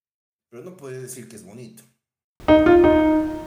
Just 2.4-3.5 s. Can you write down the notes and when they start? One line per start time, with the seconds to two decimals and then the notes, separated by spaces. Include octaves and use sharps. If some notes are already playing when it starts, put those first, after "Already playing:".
2.48 D#4
2.66 F4
2.84 D#4